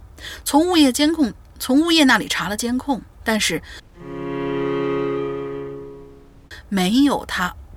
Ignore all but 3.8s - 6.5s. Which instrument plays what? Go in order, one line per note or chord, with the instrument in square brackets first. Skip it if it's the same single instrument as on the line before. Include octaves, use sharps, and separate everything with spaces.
[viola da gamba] C#3 F3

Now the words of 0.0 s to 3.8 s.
从物业监控，从物业那里查了监控，但是